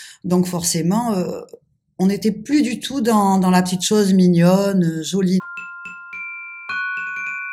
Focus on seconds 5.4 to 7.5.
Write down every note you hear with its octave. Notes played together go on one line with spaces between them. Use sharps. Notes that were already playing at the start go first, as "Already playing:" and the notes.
Already playing: C6 F6
E7
E7
D7
C#6 F#6 D#7
E7
D#7
D7
D#7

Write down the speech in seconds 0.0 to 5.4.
Donc, forcément, euh, on n'était plus du tout dans, dans la petite chose mignonne, jolie.